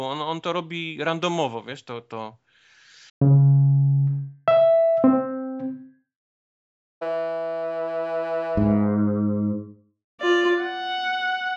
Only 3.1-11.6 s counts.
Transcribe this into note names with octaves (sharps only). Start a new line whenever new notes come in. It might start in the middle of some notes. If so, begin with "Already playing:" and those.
C#3
E5
C4
E3
G#2
F4 D5
F#5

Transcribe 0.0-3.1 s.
On, on to robi randomowo, wiesz, to, to...